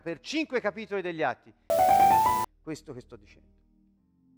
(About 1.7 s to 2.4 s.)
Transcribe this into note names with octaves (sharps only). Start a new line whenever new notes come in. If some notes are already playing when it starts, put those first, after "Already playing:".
Already playing: D5 E5
F#5
G5
G5
A5
B5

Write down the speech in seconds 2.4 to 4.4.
questo che sto dicendo